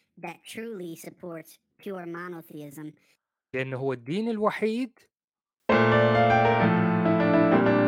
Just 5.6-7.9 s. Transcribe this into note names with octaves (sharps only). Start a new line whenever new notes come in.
A#2 A3 C5
D5
F5
G5
A#4
A2 F3 A3 A4
E4
D4
E4
A#2 G3 A#3 C4
D4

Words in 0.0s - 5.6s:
that truly supports pure monotheism. لأنه هو الدين الوحيد